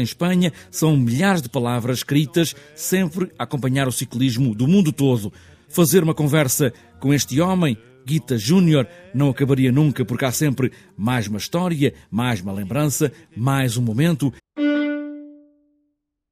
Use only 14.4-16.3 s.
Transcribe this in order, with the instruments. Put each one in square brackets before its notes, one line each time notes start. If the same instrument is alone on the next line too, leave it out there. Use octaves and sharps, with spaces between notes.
[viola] D4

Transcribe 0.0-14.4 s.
em Espanha, são milhares de palavras escritas, sempre a acompanhar o ciclismo do mundo todo. Fazer uma conversa com este homem, Guita Júnior, não acabaria nunca porque há sempre mais uma história, mais uma lembrança, mais um momento.